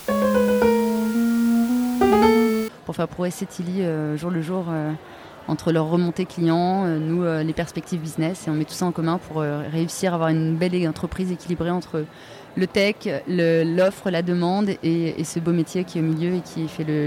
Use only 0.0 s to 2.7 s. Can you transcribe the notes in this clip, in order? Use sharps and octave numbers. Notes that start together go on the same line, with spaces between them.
G#3 C#5
C5
B4
B4
A3 A#4
A#3
B3
G4
A3 G#4
A#3 A4
A#3
A3